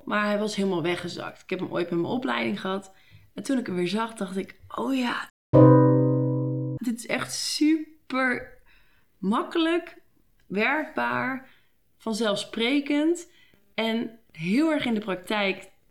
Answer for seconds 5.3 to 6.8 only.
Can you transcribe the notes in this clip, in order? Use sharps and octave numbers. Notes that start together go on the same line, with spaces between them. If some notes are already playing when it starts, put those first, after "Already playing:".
C3 D#4 B4 C5 D5 D#5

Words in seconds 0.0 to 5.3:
maar hij was helemaal weggezakt. Ik heb hem ooit met mijn opleiding gehad. En toen ik hem weer zag, dacht ik: oh ja,